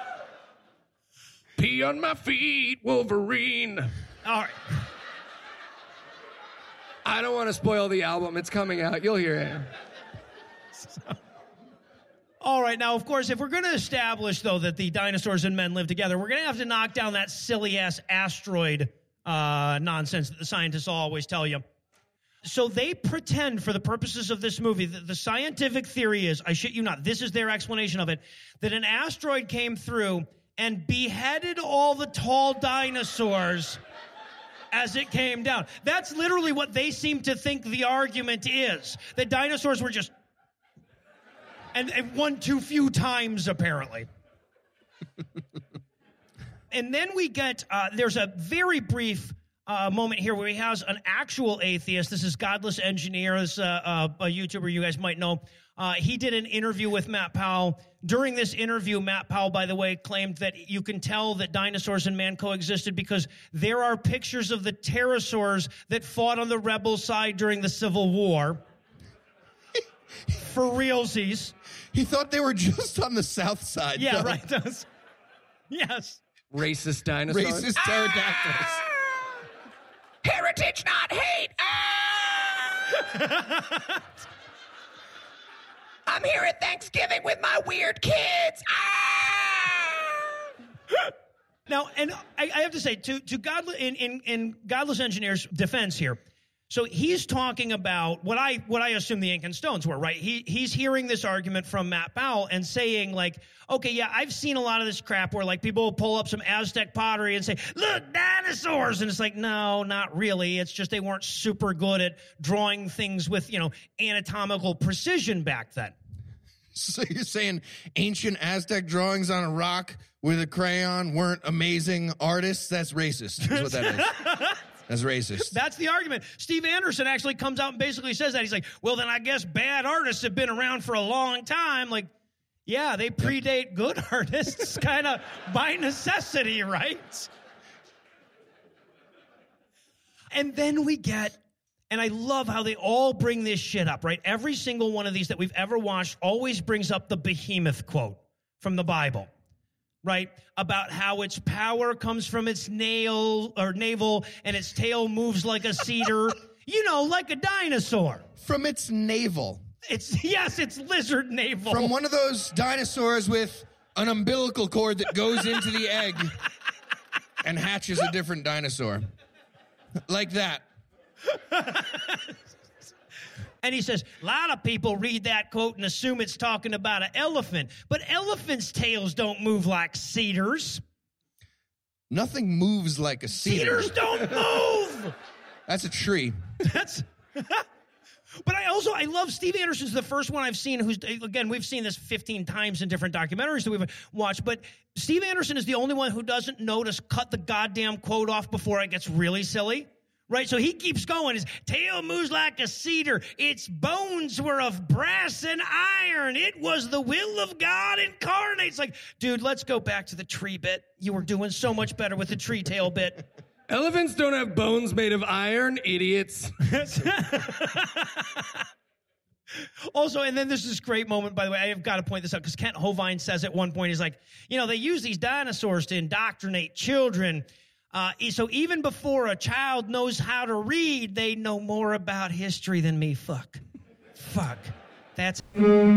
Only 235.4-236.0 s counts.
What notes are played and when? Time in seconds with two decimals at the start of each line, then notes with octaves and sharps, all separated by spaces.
235.57 G#3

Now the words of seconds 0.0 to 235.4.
Pee on my feet, Wolverine. All right. I don't want to spoil the album. It's coming out. You'll hear it. All right. Now, of course, if we're going to establish, though, that the dinosaurs and men live together, we're going to have to knock down that silly ass asteroid uh, nonsense that the scientists always tell you. So they pretend, for the purposes of this movie, that the scientific theory is, I shit you not, this is their explanation of it, that an asteroid came through and beheaded all the tall dinosaurs as it came down. That's literally what they seem to think the argument is. That dinosaurs were just and, and one too few times apparently. and then we get uh, there's a very brief uh, moment here where he has an actual atheist. This is Godless Engineer, this uh, uh, a YouTuber you guys might know. Uh, he did an interview with Matt Powell. During this interview, Matt Powell, by the way, claimed that you can tell that dinosaurs and man coexisted because there are pictures of the pterosaurs that fought on the rebel side during the Civil War. For realsies. He thought they were just on the south side. Yeah, though. right. Yes. Racist dinosaurs. Racist pterodactyls. Heritage, not hate. Ah! I'm here at Thanksgiving with my weird kids. Ah! Now, and I, I have to say, to to godless in, in in godless engineers' defense here, so he's talking about what I what I assume the Incan stones were, right? He he's hearing this argument from Matt Powell and saying like, okay, yeah, I've seen a lot of this crap where like people will pull up some Aztec pottery and say, look, dinosaurs, and it's like, no, not really. It's just they weren't super good at drawing things with you know anatomical precision back then. So you're saying ancient Aztec drawings on a rock with a crayon weren't amazing artists? That's racist. Is what that is. That's racist. That's the argument. Steve Anderson actually comes out and basically says that. He's like, well, then I guess bad artists have been around for a long time. Like, yeah, they predate good artists kind of by necessity, right? And then we get, and I love how they all bring this shit up, right? Every single one of these that we've ever watched always brings up the behemoth quote from the Bible right? About how its power comes from its nail or navel and its tail moves like a cedar, you know, like a dinosaur. From its navel. It's yes, it's lizard navel. From one of those dinosaurs with an umbilical cord that goes into the egg and hatches a different dinosaur. Like that. And he says, a lot of people read that quote and assume it's talking about an elephant, but elephants' tails don't move like cedars. Nothing moves like a cedar. Cedars don't move. That's a tree. That's. But I also I love Steve Anderson's the first one I've seen who's again we've seen this 15 times in different documentaries that we've watched but Steve Anderson is the only one who doesn't notice cut the goddamn quote off before it gets really silly. Right, so he keeps going. His tail moves like a cedar. Its bones were of brass and iron. It was the will of God incarnate. It's like, dude, let's go back to the tree bit. You were doing so much better with the tree tail bit. Elephants don't have bones made of iron, idiots. Also, and then there's this great moment, by the way, I have got to point this out because Kent Hovind says at one point, he's like, you know, they use these dinosaurs to indoctrinate children. Uh, so even before a child knows how to read, they know more about history than me. Fuck. Fuck. That's